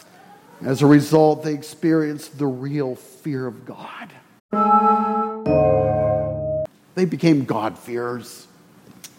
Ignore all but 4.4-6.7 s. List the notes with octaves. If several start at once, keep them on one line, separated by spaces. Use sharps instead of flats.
G#3 A3 G#5 E6
E2 A2 D3 D#4 C5 D#5 F#5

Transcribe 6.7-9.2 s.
They became God-fearers.